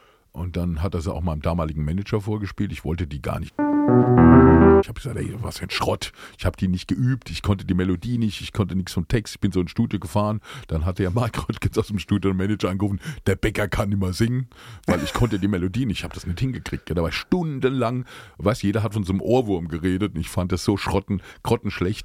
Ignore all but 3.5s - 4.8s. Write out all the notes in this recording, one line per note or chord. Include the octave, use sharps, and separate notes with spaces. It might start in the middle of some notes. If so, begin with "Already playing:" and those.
D4
D4
B2
B2
E2
C3
E2
G3